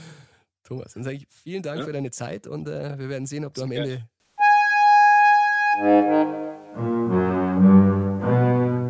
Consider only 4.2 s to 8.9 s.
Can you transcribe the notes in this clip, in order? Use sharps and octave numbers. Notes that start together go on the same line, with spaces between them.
G#5
G#2
D#3
A#2
F#2
G2
B2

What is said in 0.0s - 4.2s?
Thomas, dann sage ich vielen Dank ja. für deine Zeit und äh, wir werden sehen, ob du Sehr am Ende gerne.